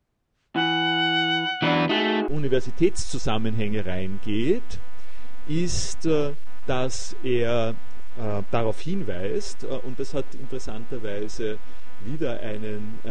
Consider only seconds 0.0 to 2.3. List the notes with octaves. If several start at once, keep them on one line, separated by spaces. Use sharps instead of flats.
E3 F#5
F#2 E3 F#3 B3 D4
A3 D#4 F#4 G#4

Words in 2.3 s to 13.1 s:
Universitätszusammenhänge reingeht, ist, äh, dass er äh, darauf hinweist, und das hat interessanterweise wieder einen